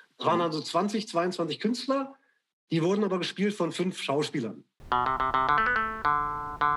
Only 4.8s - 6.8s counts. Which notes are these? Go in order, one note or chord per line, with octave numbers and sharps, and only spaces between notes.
B2
C3
C3
C3
D3
A3
B3
A3
D3
D3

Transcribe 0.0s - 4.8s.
Es waren also 20, 22 Künstler, die wurden aber gespielt von fünf Schauspielern.